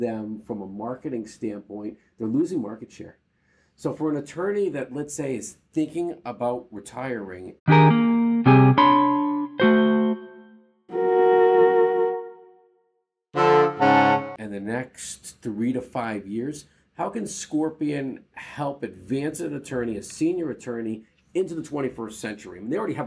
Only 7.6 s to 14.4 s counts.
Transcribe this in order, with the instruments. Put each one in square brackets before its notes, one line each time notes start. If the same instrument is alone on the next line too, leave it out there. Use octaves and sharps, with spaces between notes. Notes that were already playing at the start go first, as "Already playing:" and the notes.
[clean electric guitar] D#3 D4 G4 G#4 A#4
A#3
C3 G3 C4 G4 G#4 G#5
D4 C#5 B5 C6
A3 F#4 C5
[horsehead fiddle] F#4 A#4
[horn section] D3 F3 A4
G#2 C#3 C#4 F#5 A5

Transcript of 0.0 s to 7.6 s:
them from a marketing standpoint, they're losing market share. So, for an attorney that, let's say, is thinking about retiring